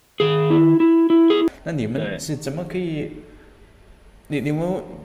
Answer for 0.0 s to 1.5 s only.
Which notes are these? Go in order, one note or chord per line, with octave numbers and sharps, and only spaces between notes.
D#3 G#4
E4
E4
E4
G#4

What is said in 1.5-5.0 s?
那你们是怎么可以？你你们